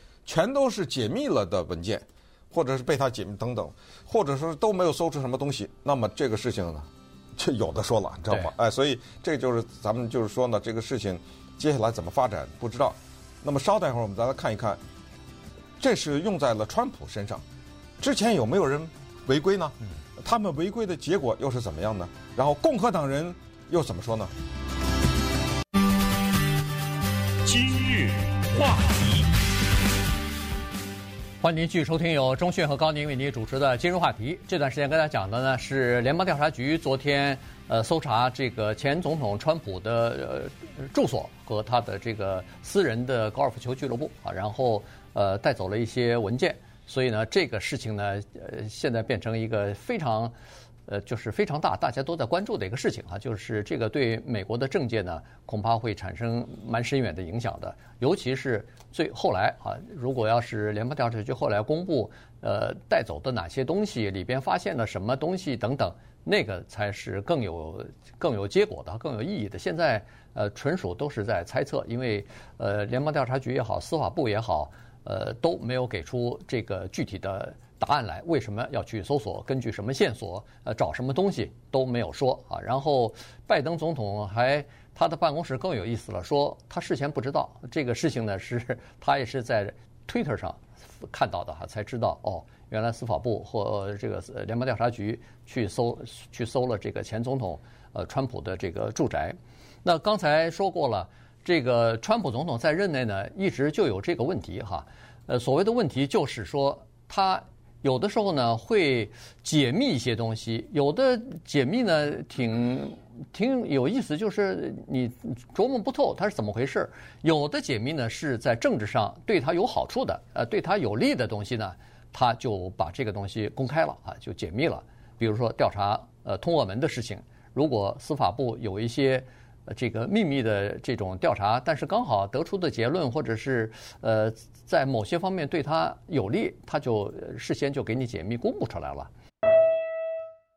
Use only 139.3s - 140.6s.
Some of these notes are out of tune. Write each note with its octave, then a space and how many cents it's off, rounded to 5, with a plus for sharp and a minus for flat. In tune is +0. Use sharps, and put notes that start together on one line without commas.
E5 -25